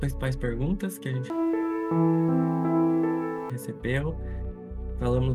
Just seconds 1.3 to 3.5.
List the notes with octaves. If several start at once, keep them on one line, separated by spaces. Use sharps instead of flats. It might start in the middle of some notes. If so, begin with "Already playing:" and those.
Already playing: E4
A4
E3
C4
E4
A4